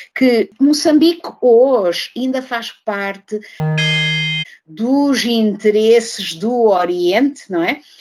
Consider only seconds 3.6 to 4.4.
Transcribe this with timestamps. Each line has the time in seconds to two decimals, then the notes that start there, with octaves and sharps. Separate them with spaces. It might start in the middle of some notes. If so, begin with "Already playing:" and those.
Already playing: D#3
3.78 G#6 C7 D#7 G7